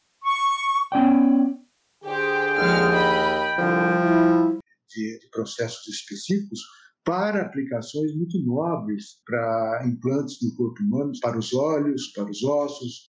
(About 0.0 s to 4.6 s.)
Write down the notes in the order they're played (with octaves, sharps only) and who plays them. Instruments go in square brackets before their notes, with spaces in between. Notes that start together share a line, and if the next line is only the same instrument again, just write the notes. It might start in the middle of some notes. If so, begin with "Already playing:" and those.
[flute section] C#6
[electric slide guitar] B3 C#4 D5 G5
[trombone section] D3 G#4 [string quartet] G4 C5 [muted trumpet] G5
[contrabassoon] D#2 [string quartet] F3 G#3 F6
[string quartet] D#5 B5
[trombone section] C2 D3 [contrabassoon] F3 [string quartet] G3
[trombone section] E4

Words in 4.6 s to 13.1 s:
de, de, processos específicos, para aplicações muito nobres, para implantes no corpo humano, para os olhos, para os ossos.